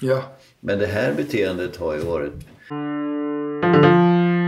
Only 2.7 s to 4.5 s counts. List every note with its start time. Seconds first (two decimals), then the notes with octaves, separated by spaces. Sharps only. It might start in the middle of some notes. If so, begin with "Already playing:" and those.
Already playing: D3
3.62 F3
3.73 D3
3.83 F3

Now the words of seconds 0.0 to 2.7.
Ja, Men det här beteendet har ju varit